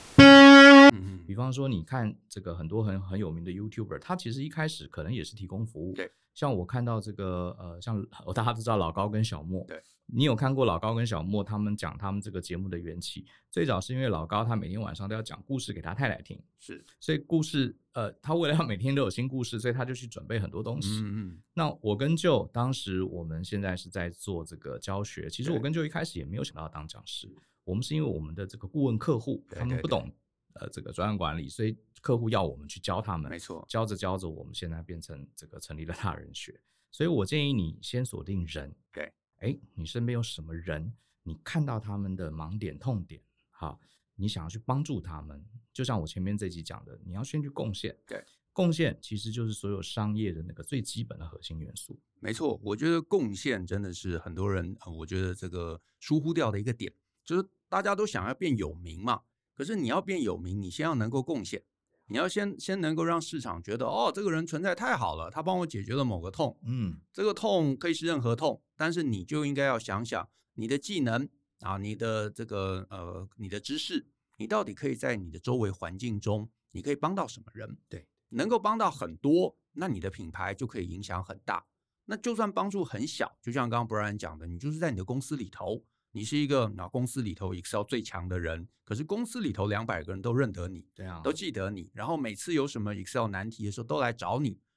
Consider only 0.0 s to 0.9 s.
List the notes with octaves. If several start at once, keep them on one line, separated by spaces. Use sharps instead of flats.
C#4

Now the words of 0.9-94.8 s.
嗯哼，比方说，你看这个很多很很有名的 YouTuber，他其实一开始可能也是提供服务。对。像我看到这个呃，像大家都知道老高跟小莫，对，你有看过老高跟小莫他们讲他们这个节目的缘起？最早是因为老高他每天晚上都要讲故事给他太太听，是，所以故事呃，他为了要每天都有新故事，所以他就去准备很多东西。嗯嗯。那我跟舅当时我们现在是在做这个教学，其实我跟舅一开始也没有想到要当讲师，我们是因为我们的这个顾问客户他们不懂。呃，这个专案管理，所以客户要我们去教他们，没错，教着教着，我们现在变成这个成立了大人学。所以我建议你先锁定人，对，哎，你身边有什么人？你看到他们的盲点、痛点，好，你想要去帮助他们，就像我前面这集讲的，你要先去贡献，对，贡献其实就是所有商业的那个最基本的核心元素。没错，我觉得贡献真的是很多人，我觉得这个疏忽掉的一个点，就是大家都想要变有名嘛。可是你要变有名，你先要能够贡献，你要先先能够让市场觉得哦，这个人存在太好了，他帮我解决了某个痛，嗯，这个痛可以是任何痛，但是你就应该要想想你的技能啊，你的这个呃，你的知识，你到底可以在你的周围环境中，你可以帮到什么人？对，能够帮到很多，那你的品牌就可以影响很大。那就算帮助很小，就像刚刚 Brian 讲的，你就是在你的公司里头。你是一个那公司里头 Excel 最强的人，可是公司里头两百个人都认得你，对啊，都记得你，然后每次有什么 Excel 难题的时候都来找你，